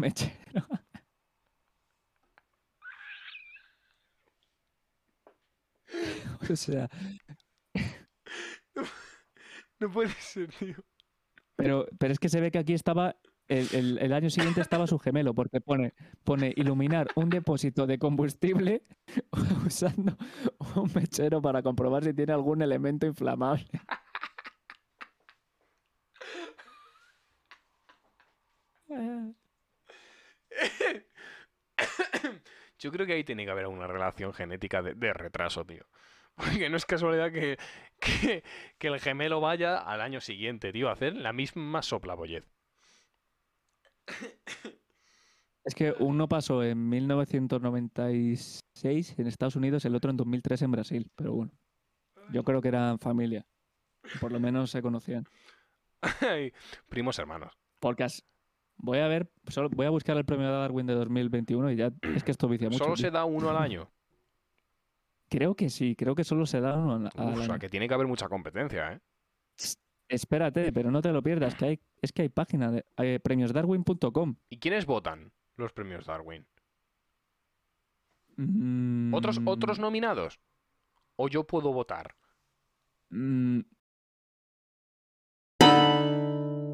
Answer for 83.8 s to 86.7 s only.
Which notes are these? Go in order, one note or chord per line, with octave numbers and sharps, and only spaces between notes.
D3 D#4 A4 B5